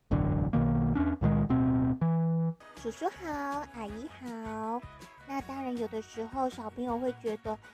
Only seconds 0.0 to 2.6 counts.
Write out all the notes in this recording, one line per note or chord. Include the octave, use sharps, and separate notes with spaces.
E1 A1 F#2 D3
B1 B2 D#3 A#3
E2 C#4 D4
C#2 A#2 D#3 G#3
D1 B2 C4
E3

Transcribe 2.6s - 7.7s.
叔叔好，阿姨好。那当然，有的时候小朋友会觉得